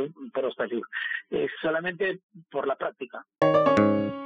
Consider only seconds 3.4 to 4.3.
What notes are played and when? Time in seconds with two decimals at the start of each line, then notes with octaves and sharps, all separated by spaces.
3.42 D#3 C#5
3.54 D5
3.66 C#4 C#5
3.77 G#2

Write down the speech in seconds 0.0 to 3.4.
pero está. Es solamente por la práctica,